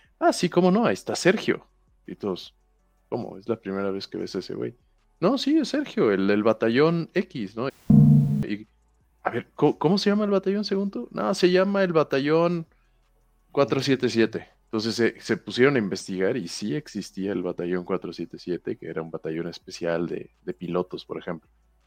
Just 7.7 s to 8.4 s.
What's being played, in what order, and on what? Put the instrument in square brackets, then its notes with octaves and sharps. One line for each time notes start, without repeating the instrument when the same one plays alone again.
[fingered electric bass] D3 G#3 A#3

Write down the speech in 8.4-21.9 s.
Y, a ver, ¿cómo, se llama el batallón según tú? No, se llama el batallón 477. Entonces se, pusieron a investigar y sí existía el batallón 477, que era un batallón especial de, pilotos, por ejemplo.